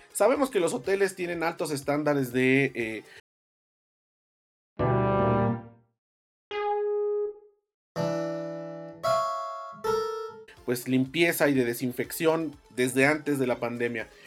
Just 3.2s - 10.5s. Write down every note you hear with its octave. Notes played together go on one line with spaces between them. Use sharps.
D2 B2 E3 G3 D4
A#2 A#3
G#4
E3 D4
C#5 E5 F5
A4 A#4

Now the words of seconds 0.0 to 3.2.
Sabemos que los hoteles tienen altos estándares de eh,